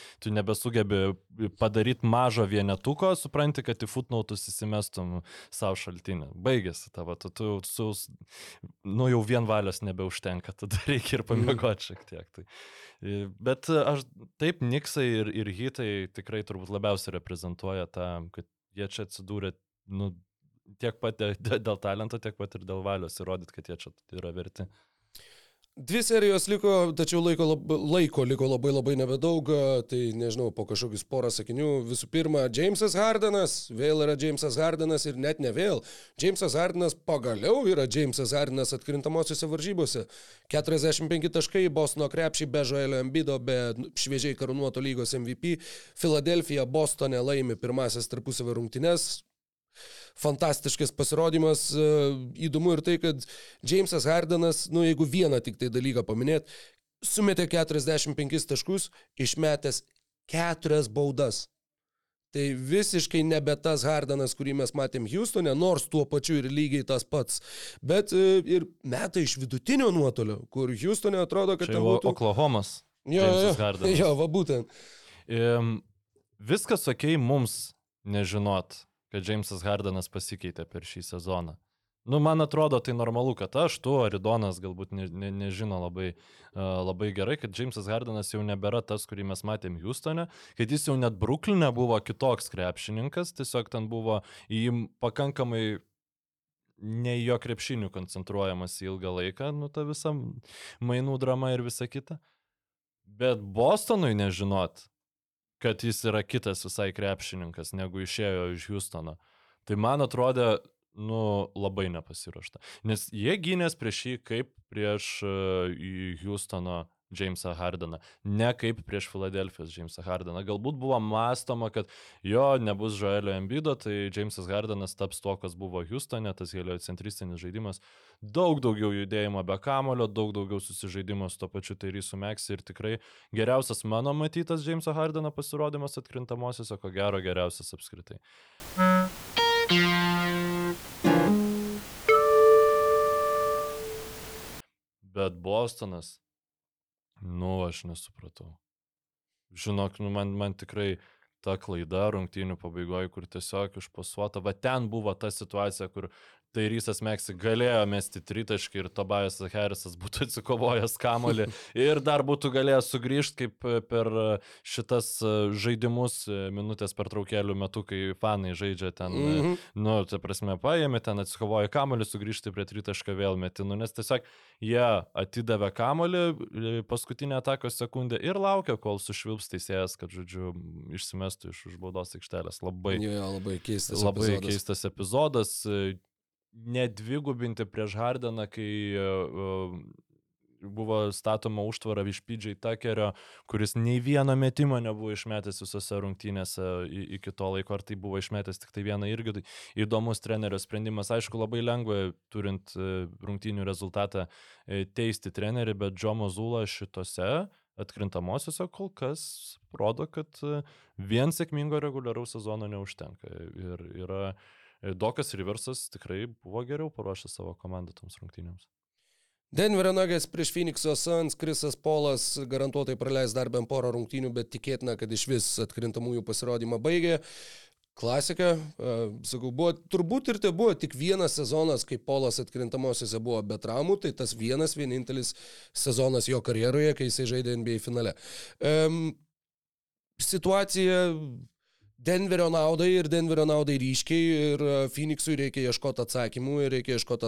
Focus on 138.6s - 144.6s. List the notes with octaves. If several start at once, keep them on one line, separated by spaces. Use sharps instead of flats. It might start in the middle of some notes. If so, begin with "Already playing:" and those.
F#3
A#4
F3
C#3 E3 F3 A#3 D4 F4
G#3
A4 D5